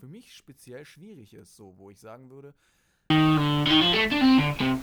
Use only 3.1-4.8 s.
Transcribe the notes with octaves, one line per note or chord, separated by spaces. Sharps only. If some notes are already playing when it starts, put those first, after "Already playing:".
Already playing: D#3
D3
D3
D#3
F3
A3
D4
C4
D3
C3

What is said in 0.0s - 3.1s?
für mich speziell schwierig ist, so wo ich sagen würde,